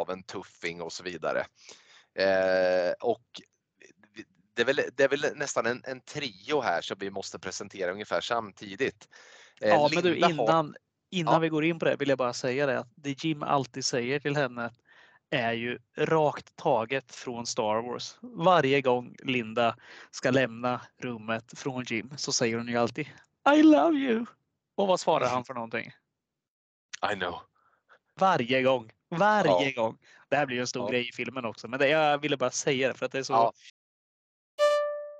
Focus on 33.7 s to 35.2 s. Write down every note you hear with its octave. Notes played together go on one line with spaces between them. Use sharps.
D5